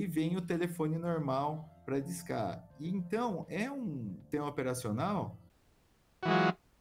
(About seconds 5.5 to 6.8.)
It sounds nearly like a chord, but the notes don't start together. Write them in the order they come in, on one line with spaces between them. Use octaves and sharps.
F#4 E3 G#3 F#3 F4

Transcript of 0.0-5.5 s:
vem o telefone normal para discar. E então é um tema operacional